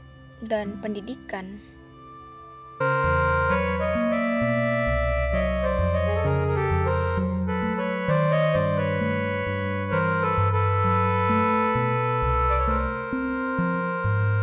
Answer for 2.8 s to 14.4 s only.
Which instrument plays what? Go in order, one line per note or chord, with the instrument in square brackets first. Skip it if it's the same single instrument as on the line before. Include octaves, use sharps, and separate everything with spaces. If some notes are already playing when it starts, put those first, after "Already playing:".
Already playing: [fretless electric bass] C#3 [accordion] A#4 C5
[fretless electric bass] E2
[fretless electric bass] F#3 [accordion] B4 C#5
[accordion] C#5 D#5
[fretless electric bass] A#3
[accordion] D5 E5
[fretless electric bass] B2
C2
[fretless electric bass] F#3 [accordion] C#5 D#5
[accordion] C5 D5
[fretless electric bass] F2
[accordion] C#5 D#5
G#4
A4
[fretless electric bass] C#3 [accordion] G#4 A#4
[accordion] A#4
G4 A4
[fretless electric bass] F2
[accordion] A#4 C5
[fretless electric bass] F#3
[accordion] A4 B4
[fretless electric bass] A3
[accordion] B4 C#5
[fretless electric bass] D#3 [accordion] C5 D5
[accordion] C#5 D#5
[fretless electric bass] G2 [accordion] C5 D5
[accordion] B4 C#5
[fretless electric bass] A3
G2
[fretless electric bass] E3 [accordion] A#4 C5
[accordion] A4 B4
[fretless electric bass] G2
[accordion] A4 B4
[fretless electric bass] F#3
A3
B2
C2
[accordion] D5
C#5
[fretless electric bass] A3 [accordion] A#4 C5
[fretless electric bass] C4
F3
G#2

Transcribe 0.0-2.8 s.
dan pendidikan.